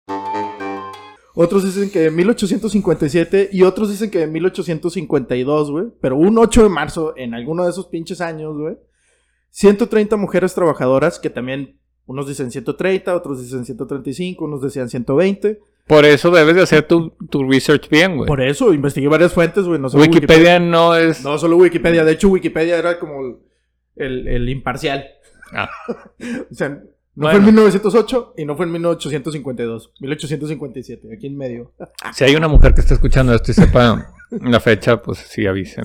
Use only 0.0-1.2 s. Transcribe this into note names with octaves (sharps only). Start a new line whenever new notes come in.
G2 A4
D4
G#2
A3
G2 G5
C5
G#4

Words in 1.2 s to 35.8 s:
otros dicen que de 1857 y otros dicen que de 1852, güey. Pero un 8 de marzo en alguno de esos pinches años, güey. 130 mujeres trabajadoras que también unos dicen 130, otros dicen 135, unos decían 120. Por eso debes de hacer tu, tu research bien, güey. Por eso investigué varias fuentes, güey. No solo Wikipedia no es... No solo Wikipedia. De hecho, Wikipedia era como el, el imparcial. Ah. O sea, no Bueno. fue en 1908 y no fue en 1852. 1857, aquí en medio. Si hay una mujer que está escuchando esto y sepa la fecha, pues sí avisen.